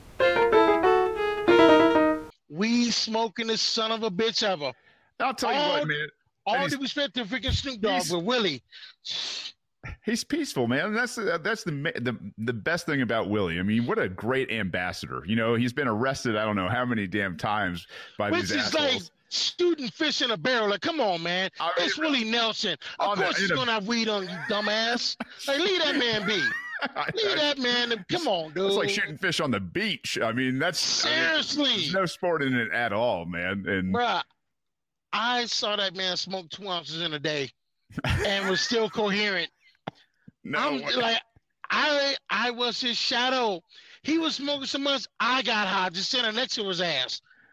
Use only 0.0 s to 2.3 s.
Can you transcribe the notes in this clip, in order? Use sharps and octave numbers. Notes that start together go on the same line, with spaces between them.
F4 C5
A#4
E4 A4
G#4
F#4 A4
G#4
F4 A#4
E4
D#4
E4
D#4